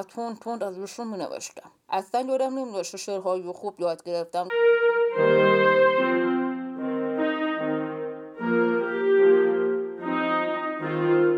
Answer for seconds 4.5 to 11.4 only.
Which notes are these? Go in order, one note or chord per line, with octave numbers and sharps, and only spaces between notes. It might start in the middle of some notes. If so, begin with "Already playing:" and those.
Already playing: A#4
D#3 G3 A#3 C5
F3 C4
D#3 C4
D#4
D#3 C4
F3 A#3 A#4
G4
F3 A#3
F3 C4 D#4
D#3 C4 F4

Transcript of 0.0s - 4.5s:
تون تون از روشون مینوشتم. اصلا یادم چه شعرهایی خوب یاد گرفتم